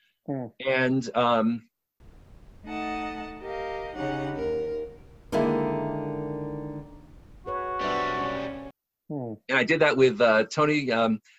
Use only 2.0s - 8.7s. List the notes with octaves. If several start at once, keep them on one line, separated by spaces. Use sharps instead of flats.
A3 D#4 D#5 F#5 A5
G4 A#4 D#5 F5
C#3 C#4 D#4 G4 F#5
D#2 A#4
D3 D#3 G#3 A#3 E4
F#4 G#4 B4 C#5
B1 G3 B3 D4 B4 C5 E5
C#4